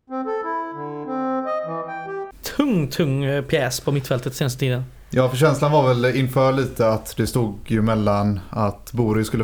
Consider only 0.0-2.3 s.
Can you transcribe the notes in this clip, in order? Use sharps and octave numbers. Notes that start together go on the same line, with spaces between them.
C4
A4
E4
D3
C4
D#5
E3
G5
G4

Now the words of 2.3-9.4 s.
tung, tung eh, pjäs på mittfältet senaste tiden. Ja, för känslan var väl inför lite att det stod ju mellan att Boris skulle